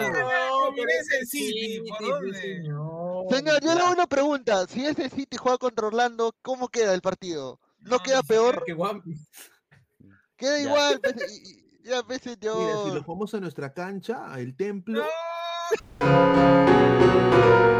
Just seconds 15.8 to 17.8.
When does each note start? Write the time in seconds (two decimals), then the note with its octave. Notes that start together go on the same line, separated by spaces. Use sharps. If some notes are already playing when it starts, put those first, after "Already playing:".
16.01 C#3 F3 B4
16.34 C#3 F3
16.67 B2 F#3 G#4
17.00 B2 F#3
17.32 A#2 F#3 B4
17.43 A#4
17.54 A#4